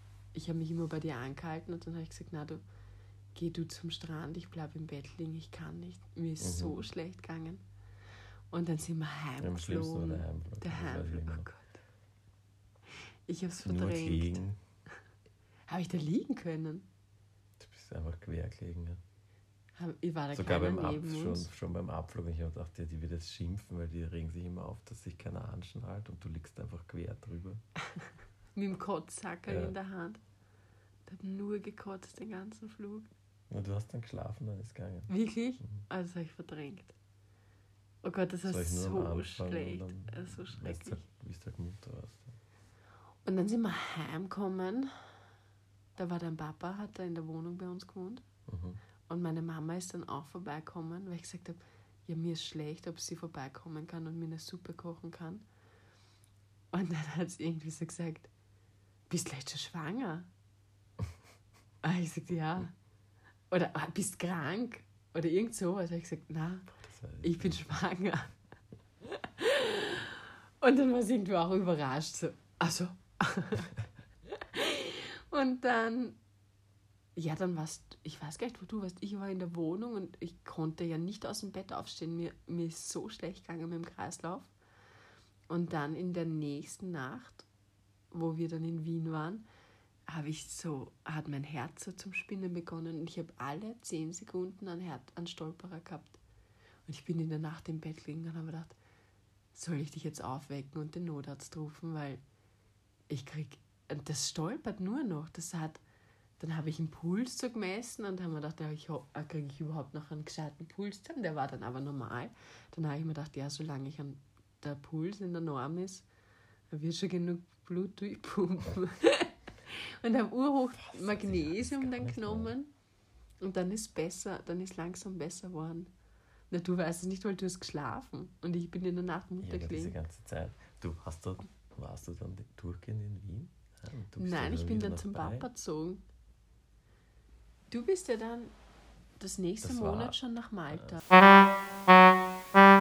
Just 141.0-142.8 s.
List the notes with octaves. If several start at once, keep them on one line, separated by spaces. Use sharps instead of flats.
F#3
G3
F#3
G3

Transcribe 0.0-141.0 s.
ich habe mich immer bei dir angehalten und dann habe ich gesagt, na du, geh du zum Strand, ich bleibe im Bett liegen, ich kann nicht. Mir ist Mhm. so schlecht gegangen. Und dann sind wir heimgeflogen. der Heimflug. Der ich Heimflug, oh. Gott. Ich habe es verdrängt. Habe ich da liegen können? Du bist einfach quer gelegen. Ja. Ich war da Sogar beim Ab, schon, schon beim Abflug. Ich habe gedacht, ja, die wird jetzt schimpfen, weil die regen sich immer auf, dass sich keiner anschnallt und du liegst einfach quer drüber. Mit dem Kotzsacker Ja. in der Hand. Der hat nur gekotzt den ganzen Flug. Und du hast dann geschlafen, dann ist es gegangen. Wirklich? Mhm. Also habe ich verdrängt. Oh Gott, das war so schlecht. und dann äh, So schrecklich. Wie es halt munter warst. Und dann sind wir heimgekommen. Da war dein Papa, hat er in der Wohnung bei uns gewohnt. Mhm. Und meine Mama ist dann auch vorbeikommen, weil ich gesagt habe, ja, mir ist schlecht, ob sie vorbeikommen kann und mir eine Suppe kochen kann. Und dann hat sie irgendwie so gesagt, bist du schon schwanger? Und ich gesagt, ja. Oder ah, bist krank? Oder irgend sowas. habe ich gesagt, na, ich bin schwanger. Und dann war sie irgendwie auch überrascht. So, ach so. Und dann, ja, dann warst ich weiß gar nicht, wo du warst. Ich war in der Wohnung und ich konnte ja nicht aus dem Bett aufstehen. Mir, mir ist so schlecht gegangen mit dem Kreislauf. Und dann in der nächsten Nacht, wo wir dann in Wien waren, habe ich so, hat mein Herz so zum Spinnen begonnen und ich habe alle zehn Sekunden einen, Her einen Stolperer gehabt. Und ich bin in der Nacht im Bett gelegen und habe mir gedacht, soll ich dich jetzt aufwecken und den Notarzt rufen, weil ich krieg, und das stolpert nur noch. Das hat, dann habe ich einen Puls so gemessen und habe mir gedacht, ja, ich kriege ich überhaupt noch einen gescheiten Puls dann? Der war dann aber normal. Dann habe ich mir gedacht, ja, solange ich an, der Puls in der Norm ist, wird schon genug Blut durchpumpen. und habe urhoch Magnesium dann genommen und dann ist besser, dann ist langsam besser geworden. Na, du weißt es nicht, weil du hast geschlafen und ich bin in der Nacht Ja, Mutter aber diese gelegen. ganze Zeit. Du hast da, warst du dann durchgehend in Wien? Ja, Nein, dann ich bin dann zum Bayern? Papa gezogen. Du bist ja dann das nächste Das war- Monat schon nach Malta.